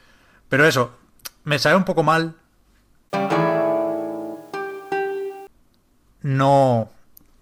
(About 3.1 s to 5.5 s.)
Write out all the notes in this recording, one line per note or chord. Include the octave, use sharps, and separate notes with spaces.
C#3 G3 D5
A2 D#3 E3 G#4 D5 E5
G4
G4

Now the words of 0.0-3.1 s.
Pero eso, me sabe un poco mal